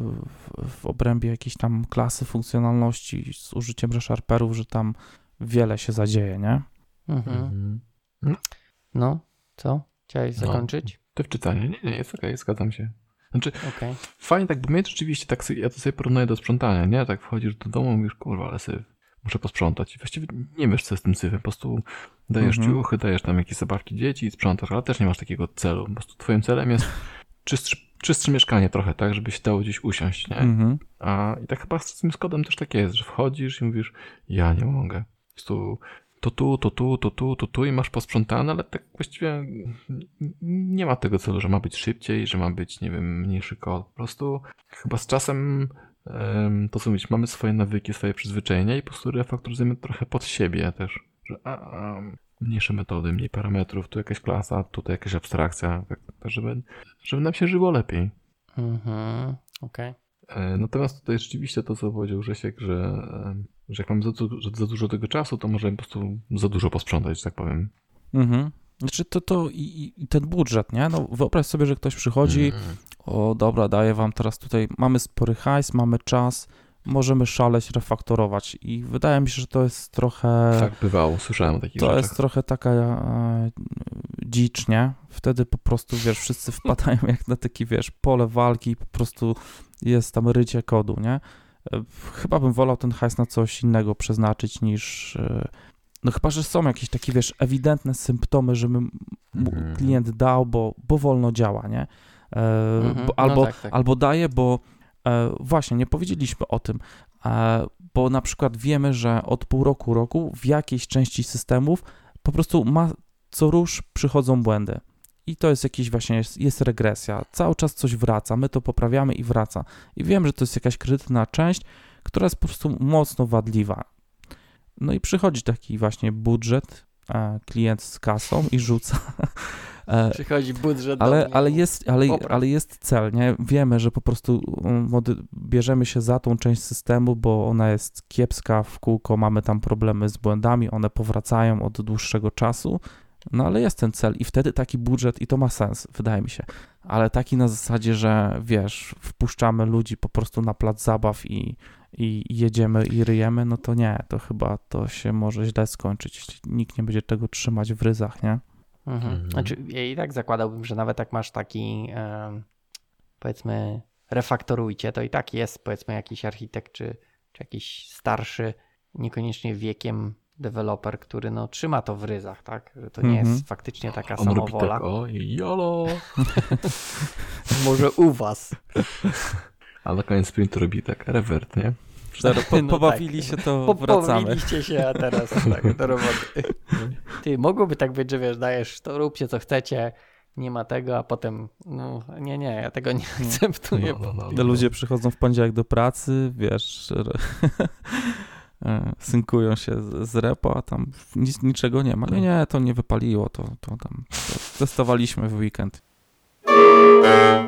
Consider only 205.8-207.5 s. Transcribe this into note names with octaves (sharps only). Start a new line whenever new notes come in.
A#3 E4 G#4 C#5 D5
A2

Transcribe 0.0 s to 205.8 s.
w, w obrębie jakiejś tam klasy funkcjonalności z użyciem resharperów, że tam wiele się zadzieje, nie? Mhm. Mhm. No, co? Chciałeś No. zakończyć? To wczytanie? Nie, nie, jest okej, zgadzam się. Znaczy, Okej. fajnie tak, bo mnie rzeczywiście tak, sobie- ja to sobie porównuję do sprzątania, nie? Tak wchodzisz do domu i mówisz, kurwa, ale syf, muszę posprzątać. I właściwie nie wiesz, co jest tym syfem, po prostu dajesz Mhm. ciuchy, dajesz tam jakieś zabawki dzieci i sprzątasz, ale też nie masz takiego celu. Po prostu twoim celem jest czystsze, czystsze mieszkanie trochę, tak? Żeby się dało gdzieś usiąść, nie? Mhm. A i tak chyba z tym skodem też tak jest, że wchodzisz i mówisz, ja nie mogę. Po prostu to tu, to tu, to tu, to tu i masz posprzątane, ale tak właściwie nie ma tego celu, że ma być szybciej, że ma być, nie wiem, mniejszy kod. Po prostu chyba z czasem em, to co mówić, mamy swoje nawyki, swoje przyzwyczajenia i po prostu refaktoryzujemy trochę pod siebie też, że a, a, mniejsze metody, mniej parametrów, tu jakaś klasa, tutaj jakaś abstrakcja, tak, tak żeby, żeby nam się żyło lepiej. Mhm. Okej. E, Natomiast tutaj rzeczywiście to, co powiedział Grzesiek, że, że jak mamy za, za dużo tego czasu, to możemy po prostu za dużo posprzątać, że tak powiem. Mhm. Znaczy to, to i, i- ten budżet, nie? No wyobraź sobie, że ktoś przychodzi, Mhm. o dobra, daję wam teraz tutaj, mamy spory hajs, mamy czas, możemy szaleć, refaktorować i wydaje mi się, że to jest trochę... Tak bywało, słyszałem o takich To rzeczach. jest trochę taka e, dzicz, nie? Wtedy po prostu, wiesz, wszyscy wpadają jak na taki, wiesz, pole walki i po prostu jest tam rycie kodu, nie? Chyba bym wolał ten hajs na coś innego przeznaczyć niż... e, No chyba, że są jakieś takie, wiesz, ewidentne symptomy, że my, mu Mhm. klient dał, bo, bo wolno działa, nie? E, Mhm. bo, No albo, tak, tak. albo daje, bo e, właśnie, nie powiedzieliśmy o tym, e, bo na przykład wiemy, że od pół roku, roku w jakiejś części systemów po prostu ma co rusz przychodzą błędy. I to jest jakiś właśnie, jest, jest regresja. Cały czas coś wraca, my to poprawiamy i wraca. I wiem, że to jest jakaś krytyczna część, która jest po prostu mocno wadliwa. No i przychodzi taki właśnie budżet, e, klient z kasą i rzuca. E, Przychodzi budżet do ale, mnie. ale, jest, ale, ale jest cel, nie? Wiemy, że po prostu mody- bierzemy się za tą część systemu, bo ona jest kiepska w kółko, mamy tam problemy z błędami, one powracają od dłuższego czasu, no ale jest ten cel i wtedy taki budżet i to ma sens, wydaje mi się. Ale taki na zasadzie, że wiesz, wpuszczamy ludzi po prostu na plac zabaw i, i jedziemy i ryjemy, no to nie, to chyba to się może źle skończyć, jeśli nikt nie będzie tego trzymać w ryzach, nie? Mhm. Mhm. Znaczy, ja i tak zakładałbym, że nawet jak masz taki, powiedzmy, refaktorujcie, to i tak jest, powiedzmy, jakiś architekt czy, czy jakiś starszy, niekoniecznie wiekiem deweloper, który no, trzyma to w ryzach, tak? Że to nie Mhm. jest faktycznie taka On samowola. tak, o, jolo. Może u was. A na koniec sprintu robi tak, rewert, nie? Dobra, po, No pobawili tak. się, to Po, wracamy. pobawiliście się, a teraz tak, do roboty. Ty, mogłoby tak być, że wiesz, dajesz, to róbcie co chcecie, nie ma tego, a potem, no nie, nie, ja tego nie akceptuję. No, no, no, Te ludzie przychodzą w poniedziałek do pracy, wiesz, synkują się z, z repo, a tam nic, niczego nie ma. Nie, nie, to nie wypaliło, to, to tam to testowaliśmy w weekend.